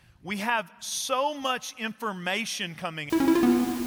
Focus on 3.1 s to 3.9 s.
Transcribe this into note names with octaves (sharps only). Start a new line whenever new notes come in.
E4
C#4
E4
F4
B3